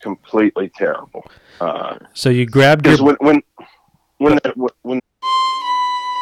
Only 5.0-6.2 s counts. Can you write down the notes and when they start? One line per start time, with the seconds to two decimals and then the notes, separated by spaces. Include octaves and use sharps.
5.24 C6
5.64 B5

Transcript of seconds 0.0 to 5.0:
completely terrible. Uh, so you grabbed your when when when they, when